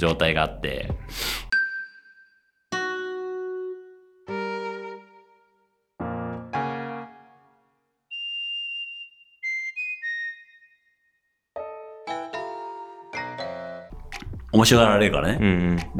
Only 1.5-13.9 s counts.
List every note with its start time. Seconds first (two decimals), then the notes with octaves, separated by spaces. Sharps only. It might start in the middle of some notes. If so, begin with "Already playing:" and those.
1.52 G6
2.72 F#4
4.28 G3 A#4
6.00 F2 A#2 A#3
6.53 C#3 A#3 F#5 G#5
8.11 F7
9.43 C7
9.76 D#7
10.02 A#6
11.56 A4 D#5
12.07 E4 B4 E5 G5 G#5
12.33 F4 G4 A4 E5 F5 A#5 B5
13.13 B1 A#5 F#6 A#6 C7 D7
13.38 F2 C#5 E5 F5